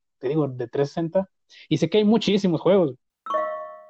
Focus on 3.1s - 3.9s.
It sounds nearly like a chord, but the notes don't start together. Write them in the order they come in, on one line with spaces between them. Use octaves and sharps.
E6 C#6 D#5 F5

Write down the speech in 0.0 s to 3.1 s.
te digo, de 360. Y sé que hay muchísimos juegos.